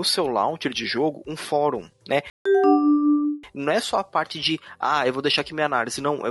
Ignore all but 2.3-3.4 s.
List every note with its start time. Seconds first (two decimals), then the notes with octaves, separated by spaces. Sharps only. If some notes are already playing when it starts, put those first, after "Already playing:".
2.45 G4
2.55 F#5
2.64 D4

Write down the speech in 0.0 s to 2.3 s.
seu launcher de jogo um fórum, né?